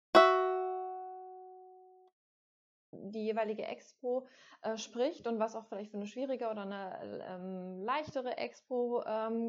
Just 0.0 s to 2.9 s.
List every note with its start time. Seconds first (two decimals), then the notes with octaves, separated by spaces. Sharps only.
0.15 F#4 E5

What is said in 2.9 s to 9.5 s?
die jeweilige Expo äh, spricht und was auch vielleicht für eine schwierige oder eine ähm, leichtere Expo ähm,